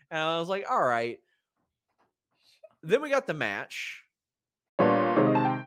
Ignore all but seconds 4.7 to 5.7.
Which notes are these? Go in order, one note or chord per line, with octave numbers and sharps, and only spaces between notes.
A#2 G3 B3 D4 C#5
C3 D#3 G#3 C#5
D#5
A5
G5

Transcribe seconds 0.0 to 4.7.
And I was like, all right. Then we got the match,